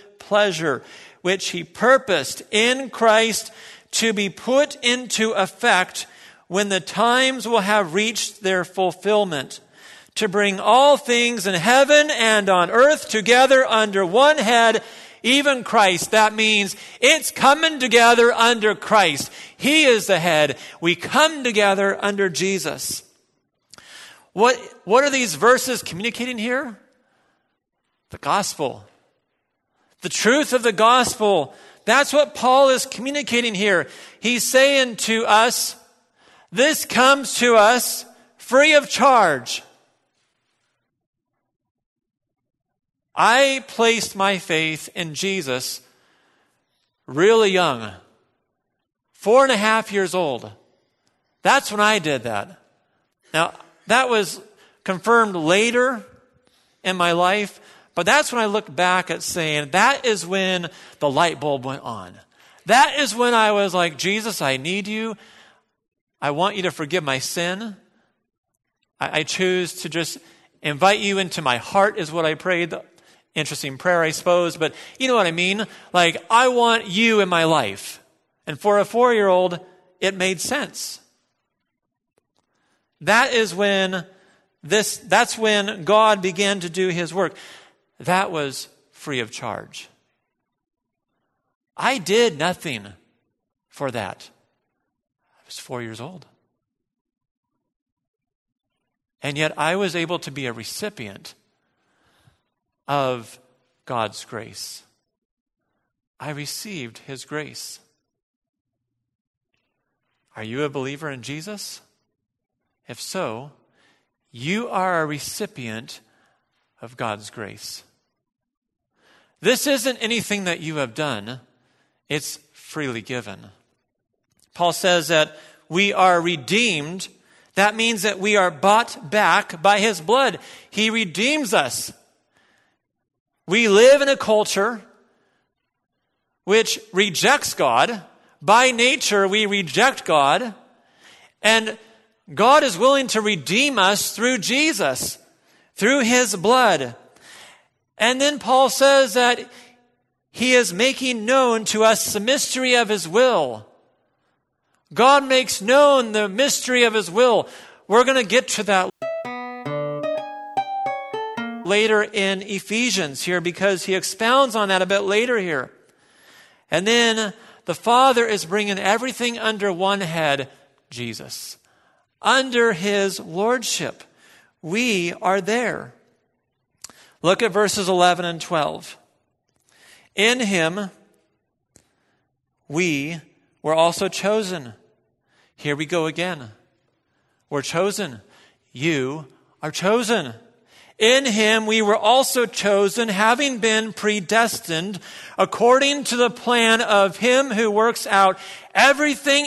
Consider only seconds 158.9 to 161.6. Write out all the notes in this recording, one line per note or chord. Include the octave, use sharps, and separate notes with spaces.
E5
B3
D3
D#5
G#5
G5
C#5
A4
A#3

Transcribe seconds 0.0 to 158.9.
pleasure, which he purposed in Christ to be put into effect when the times will have reached their fulfillment, to bring all things in heaven and on earth together under one head, even Christ. That means it's coming together under Christ. He is the head. We come together under Jesus. What, what are these verses communicating here? The gospel. The truth of the gospel. That's what Paul is communicating here. He's saying to us, this comes to us free of charge. I placed my faith in Jesus really young, four and a half years old. That's when I did that. Now, that was confirmed later in my life, but that's when I look back at saying, that is when the light bulb went on. That is when I was like, Jesus, I need you. I want you to forgive my sin. I, I choose to just invite you into my heart, is what I prayed interesting prayer, I suppose, but you know what I mean? Like, I want you in my life. And for a four year old, it made sense. That is when this, that's when God began to do his work. That was free of charge. I did nothing for that. I was four years old. And yet I was able to be a recipient of God's grace. I received His grace. Are you a believer in Jesus? If so, you are a recipient of God's grace. This isn't anything that you have done, it's freely given. Paul says that we are redeemed. That means that we are bought back by his blood. He redeems us. We live in a culture which rejects God. By nature, we reject God. And God is willing to redeem us through Jesus, through his blood. And then Paul says that he is making known to us the mystery of his will. God makes known the mystery of his will. We're going to get to that